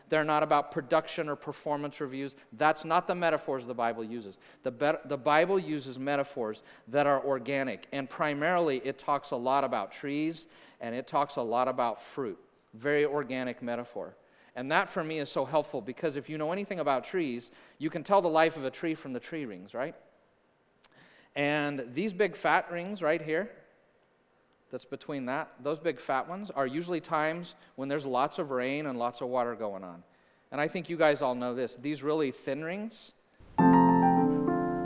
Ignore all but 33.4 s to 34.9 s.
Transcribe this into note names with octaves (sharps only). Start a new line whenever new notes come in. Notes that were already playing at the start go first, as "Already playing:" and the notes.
C3 F3 A3 C4 A5
A#5
A5
G5
D3 A3 C4 A4
F4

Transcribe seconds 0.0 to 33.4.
they're not about production or performance reviews. That's not the metaphors the Bible uses. The, be- the Bible uses metaphors that are organic, and primarily it talks a lot about trees and it talks a lot about fruit. Very organic metaphor. And that for me is so helpful because if you know anything about trees, you can tell the life of a tree from the tree rings, right? And these big fat rings right here, that's between that, those big fat ones, are usually times when there's lots of rain and lots of water going on. And I think you guys all know this. These really thin rings,